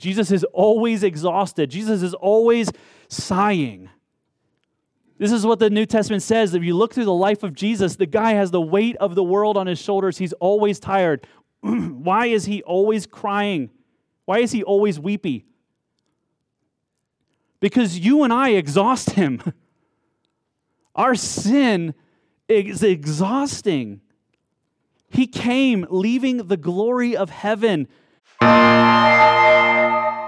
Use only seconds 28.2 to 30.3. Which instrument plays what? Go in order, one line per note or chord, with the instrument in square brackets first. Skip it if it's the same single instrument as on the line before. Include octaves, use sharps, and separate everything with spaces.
[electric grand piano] A#2 [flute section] D#5 A5 D#6 [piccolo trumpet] C6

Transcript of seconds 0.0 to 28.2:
Jesus is always exhausted. Jesus is always sighing. This is what the New Testament says. If you look through the life of Jesus, the guy has the weight of the world on his shoulders. He's always tired. Why is he always crying? Why is he always weepy? Because you and I exhaust him. Our sin is exhausting. He came leaving the glory of heaven.